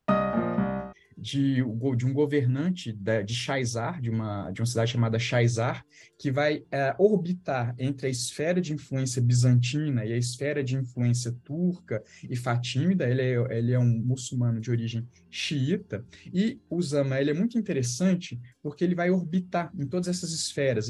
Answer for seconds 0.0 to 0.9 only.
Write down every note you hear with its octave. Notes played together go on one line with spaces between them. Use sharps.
C2 D#5 D#6
A#2 F3
C2